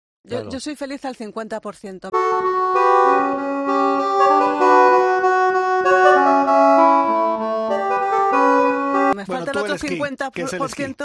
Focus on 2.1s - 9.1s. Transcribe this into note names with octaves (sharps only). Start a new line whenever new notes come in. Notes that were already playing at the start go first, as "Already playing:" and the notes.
F#4 A4
F#4
G4 B4
C#4
C#4
G4
G4
C#5
D4
B4
F#4 B4
F#4
F#4
F#4
F#4 C#5
D5
C#4
E5
C#4 E5
E4
A3
A3
G4 D5
B4
G4
A4
C#4 B4
C#4
G4